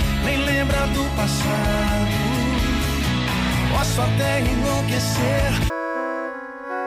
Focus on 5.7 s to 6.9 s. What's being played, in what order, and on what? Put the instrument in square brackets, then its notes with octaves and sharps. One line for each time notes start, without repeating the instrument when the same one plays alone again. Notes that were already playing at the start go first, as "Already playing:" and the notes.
Already playing: [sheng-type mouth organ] E4 B4 C#5
C4
C#4
F#4